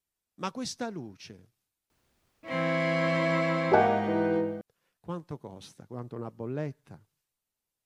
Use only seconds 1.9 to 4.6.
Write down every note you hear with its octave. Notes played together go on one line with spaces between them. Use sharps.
E3 C4 E4 C#5
G#2 A#3 D#4 G4 F#5
E3